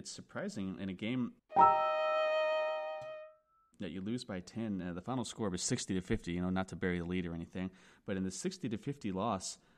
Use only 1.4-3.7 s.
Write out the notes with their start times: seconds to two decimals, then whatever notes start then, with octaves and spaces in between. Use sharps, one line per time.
1.56 D#5 G5 A#5 E6